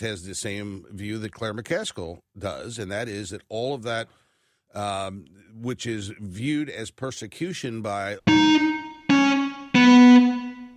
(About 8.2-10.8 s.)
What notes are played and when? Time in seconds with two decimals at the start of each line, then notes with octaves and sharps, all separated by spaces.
8.29 D#4
9.10 C#4
9.75 B3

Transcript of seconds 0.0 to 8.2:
has the same view that Claire McCaskill does, and that is that all of that, um, which is viewed as persecution by